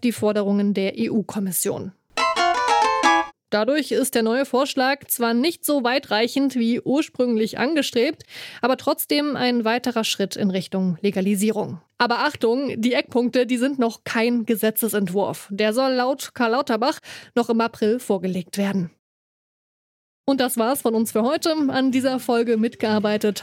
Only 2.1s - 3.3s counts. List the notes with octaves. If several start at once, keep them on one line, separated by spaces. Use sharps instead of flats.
E5 B5 C6
F4 F5 F#5 C#6
B4 D5
A#4 E5 G#5
A4 C5
E4 C#5 G#5 D6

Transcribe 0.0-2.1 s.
die Forderungen der EU-Kommission.